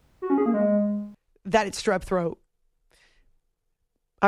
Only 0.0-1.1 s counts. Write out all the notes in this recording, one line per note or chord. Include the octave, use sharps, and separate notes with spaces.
F#4
C#4
G#4
A#3
G#3